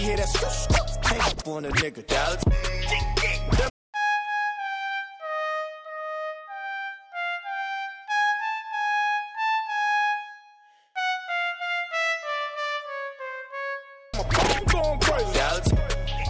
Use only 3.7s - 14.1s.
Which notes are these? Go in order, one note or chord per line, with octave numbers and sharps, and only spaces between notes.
G#5
G#5
G5
D#5
D#5
G5
F5
G5
G#5
A5
G#5
A5
G#5
F#5
F5
F5
E5
D5
D5
C#5
C5
C#5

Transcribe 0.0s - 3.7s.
hear that? Skr, skr. Hang up on a nigga. downtown, Then